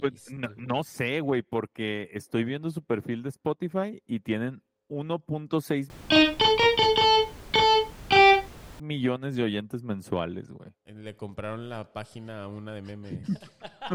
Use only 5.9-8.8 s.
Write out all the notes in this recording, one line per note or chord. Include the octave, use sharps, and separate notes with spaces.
D#4
A4
A#4
A4
A4
A4
G4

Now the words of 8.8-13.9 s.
millones de oyentes mensuales, güey. Le compraron la página a una de memes.